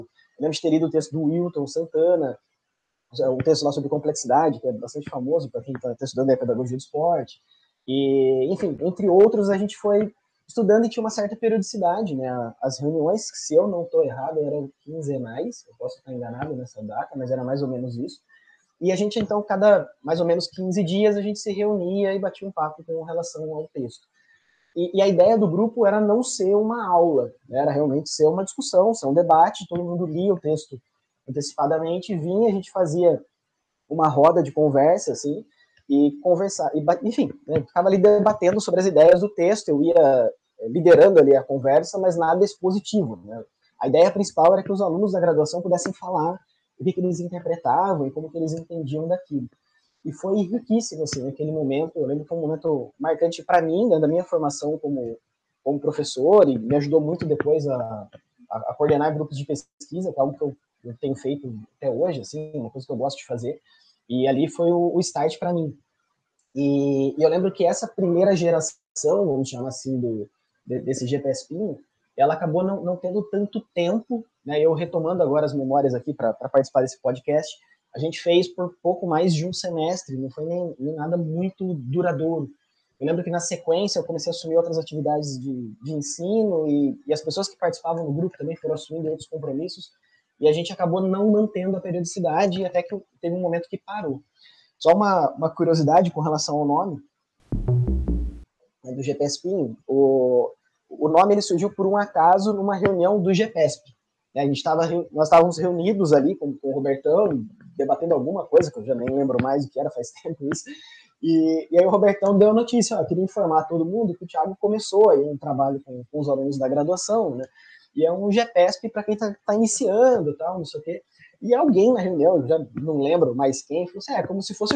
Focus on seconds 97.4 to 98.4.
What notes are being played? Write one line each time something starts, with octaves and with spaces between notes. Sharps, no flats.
D1
B2
C2
A#1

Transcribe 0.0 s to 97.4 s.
Eu lembro de ter lido o texto do Wilton Santana, um texto lá sobre complexidade, que é bastante famoso para quem está tá estudando a pedagogia de esporte. E, enfim, entre outros, a gente foi estudando e tinha uma certa periodicidade, né? As reuniões, se eu não estou errado, eram quinzenais, eu posso estar enganado nessa data, mas era mais ou menos isso. E a gente, então, cada mais ou menos 15 dias, a gente se reunia e batia um papo com relação ao texto. E, e a ideia do grupo era não ser uma aula, né? era realmente ser uma discussão, ser um debate, todo mundo lia o texto antecipadamente, vinha, a gente fazia uma roda de conversa, assim, e conversar, e, enfim, né, ficava ali debatendo sobre as ideias do texto, eu ia liderando ali a conversa, mas nada expositivo. Né? A ideia principal era que os alunos da graduação pudessem falar o que, que eles interpretavam e como que eles entendiam daquilo. E foi riquíssimo, assim, naquele momento, eu lembro que foi um momento marcante para mim, né, da minha formação como, como professor, e me ajudou muito depois a, a, a coordenar grupos de pesquisa, que é algo que eu, eu tenho feito até hoje, assim, uma coisa que eu gosto de fazer, e ali foi o, o start para mim. E, e, eu lembro que essa primeira geração, vamos chamar assim, do, desse GPS Pinho, ela acabou não, não tendo tanto tempo, né? Eu retomando agora as memórias aqui para participar desse podcast, a gente fez por pouco mais de um semestre, não foi nem, nem, nada muito duradouro. Eu lembro que na sequência eu comecei a assumir outras atividades de, de ensino e, e, as pessoas que participavam do grupo também foram assumindo outros compromissos e a gente acabou não mantendo a periodicidade até que teve um momento que parou. Só uma, uma curiosidade com relação ao nome